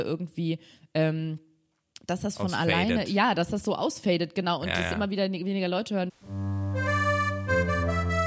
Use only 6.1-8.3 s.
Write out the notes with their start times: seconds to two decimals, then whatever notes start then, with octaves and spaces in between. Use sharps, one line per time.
6.25 G2
6.75 C5
6.86 D5
7.48 F2 C5
7.68 D5
7.78 F2
7.88 E5
8.09 E5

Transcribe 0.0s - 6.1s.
irgendwie ähm, dass das von ausfadet. alleine, ja, dass das so ausfadet, genau, und ja, dass ja. immer wieder weniger Leute hören.